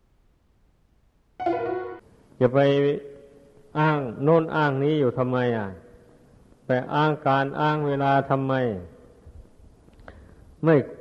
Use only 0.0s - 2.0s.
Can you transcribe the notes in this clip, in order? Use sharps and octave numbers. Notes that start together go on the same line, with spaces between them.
F#5
F4
B4
A#4
F#4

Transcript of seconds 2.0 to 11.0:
จะไปอ้างโน่นอ้างนี้อยู่ทำไมอะไปอ้างการอ้างเวลาทำไมไม่